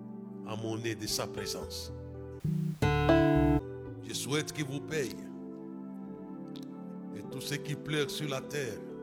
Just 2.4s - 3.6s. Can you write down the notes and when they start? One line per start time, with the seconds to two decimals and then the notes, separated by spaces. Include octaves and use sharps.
2.44 D#3 F#3
2.82 D1 D3
3.09 E4
3.35 C2